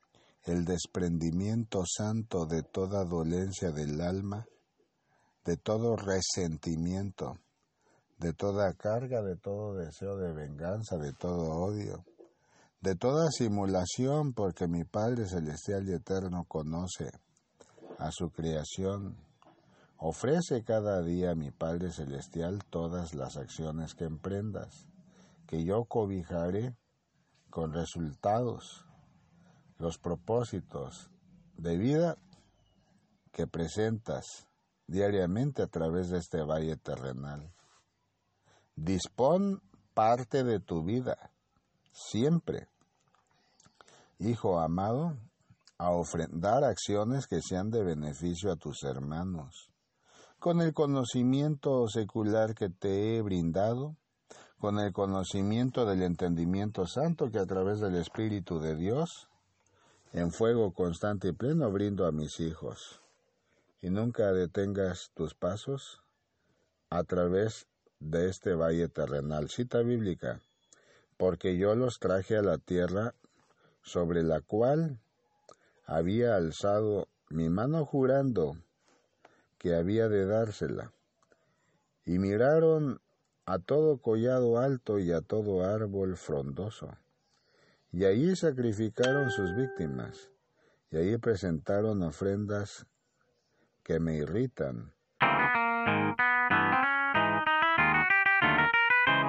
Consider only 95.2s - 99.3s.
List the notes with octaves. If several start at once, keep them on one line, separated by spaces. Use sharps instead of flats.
D2 C#3 E3 G3 A#3 C4
B3
A#3
G#2 D#3 G#3
B3
G2 E3 A3 B3
C4
C#4
G#2 E3 G#3 D#4
D#4
E4
D#2 D#3 G#3 F4
F#4
G4
G4
D#2 D3 F#3 A3 F4
A#4
A#4
B4
C#3 E3 G#3 C5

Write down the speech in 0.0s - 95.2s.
el desprendimiento santo de toda dolencia del alma, de todo resentimiento, de toda carga, de todo deseo de venganza, de todo odio, de toda simulación, porque mi Padre Celestial y Eterno conoce a su creación. Ofrece cada día a mi Padre Celestial todas las acciones que emprendas, que yo cobijaré con resultados los propósitos de vida que presentas diariamente a través de este valle terrenal. Dispón parte de tu vida, siempre, hijo amado, a ofrendar acciones que sean de beneficio a tus hermanos. Con el conocimiento secular que te he brindado, con el conocimiento del entendimiento santo que a través del Espíritu de Dios en fuego constante y pleno brindo a mis hijos, y nunca detengas tus pasos a través de este valle terrenal. Cita bíblica, porque yo los traje a la tierra sobre la cual había alzado mi mano jurando que había de dársela. Y miraron a todo collado alto y a todo árbol frondoso y allí sacrificaron sus víctimas, y allí presentaron ofrendas que me irritan.